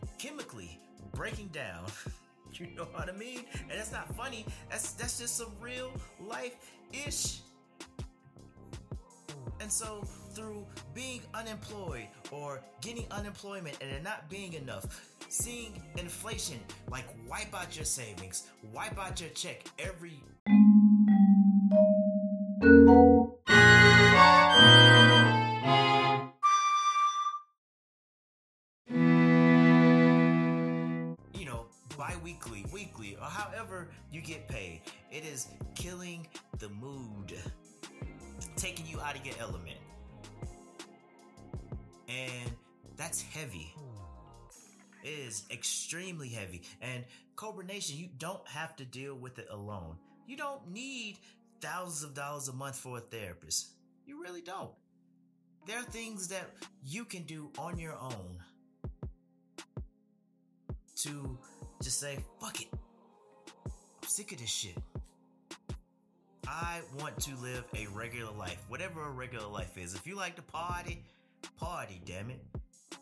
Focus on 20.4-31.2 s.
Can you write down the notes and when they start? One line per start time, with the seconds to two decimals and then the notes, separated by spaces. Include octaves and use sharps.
20.47 G#3 A3 C4
21.08 G3
21.71 D#5
22.61 E2 A#3 C#4 A4 A#4 F#6
22.87 B4 F#5 A#5
23.48 F2 A#2 G#4 C6 F#6 A#6
24.12 D4 C#5 F#5 A5 A#5
24.50 A#2 A#3 C4 D#4 B4 G6
25.24 A4
25.61 C3 F4 G#4
26.43 D6
28.91 E3 B3